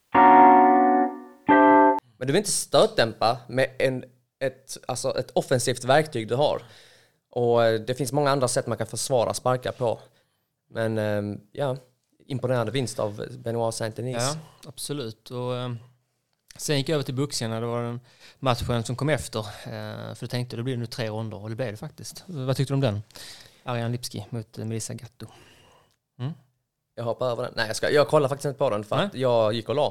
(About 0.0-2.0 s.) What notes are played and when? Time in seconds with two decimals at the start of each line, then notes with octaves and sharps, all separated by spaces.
0.14 B3 C#4 D4 F4 F#4 A#5
1.49 D4 G4 C5 E5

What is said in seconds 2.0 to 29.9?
Men du vill inte stötdämpa med en, ett, alltså ett offensivt verktyg du har. Och eh, det finns många andra sätt man kan försvara sparkar på. Men ehm, ja, imponerande vinst av Benoit Saint-Denis. Ja, absolut. Och, eh, sen gick jag över till när det var den matchen som kom efter. Eh, för då tänkte jag, det blir nu tre ronder och det blev det faktiskt. Vad tyckte du om den? Ariane Lipski mot eh, Melissa Gatto. Jag hoppar över den. Nej, jag, ska, jag kollar faktiskt inte på den för att jag gick och la